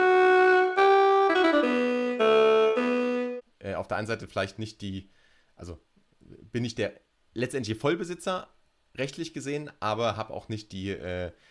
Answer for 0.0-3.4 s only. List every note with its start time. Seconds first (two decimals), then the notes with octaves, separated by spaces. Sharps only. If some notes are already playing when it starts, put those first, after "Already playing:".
Already playing: F#4
0.78 G4
1.29 E4
1.35 F#4
1.44 E4
1.53 D4
1.63 B3
2.20 A3
2.77 B3